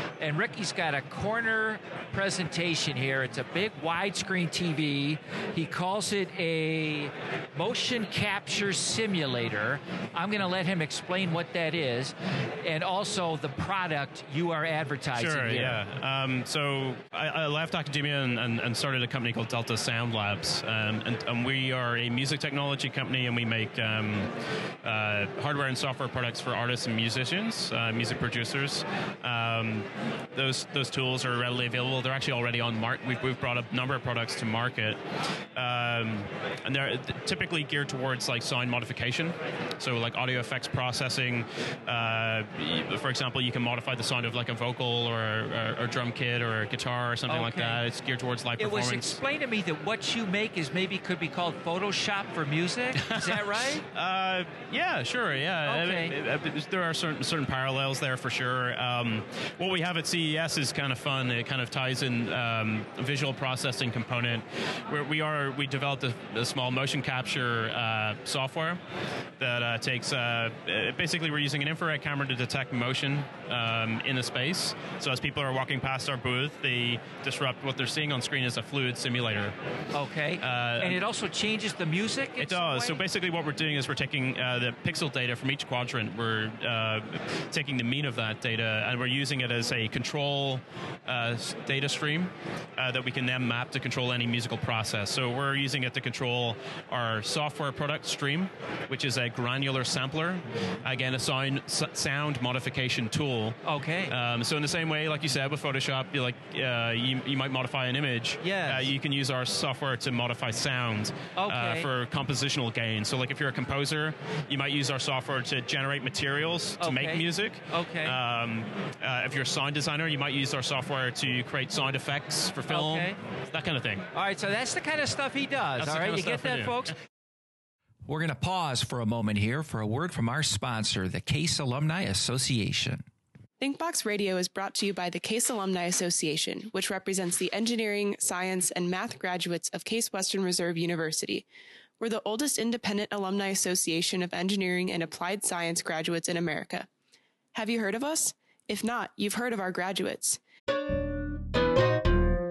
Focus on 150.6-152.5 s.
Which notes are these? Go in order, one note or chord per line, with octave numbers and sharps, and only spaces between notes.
D4 C#5
D#1 F#3
E3 B3 D4
A#2 D#4 F#4 C5
D#1 F3 F#3